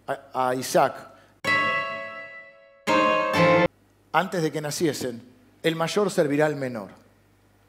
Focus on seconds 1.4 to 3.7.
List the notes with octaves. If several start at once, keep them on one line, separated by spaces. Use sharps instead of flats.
C#5 E5
D#4 C5 C#5 D#5
E3 F3 F4 A4 A5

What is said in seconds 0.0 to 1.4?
a, Isaac,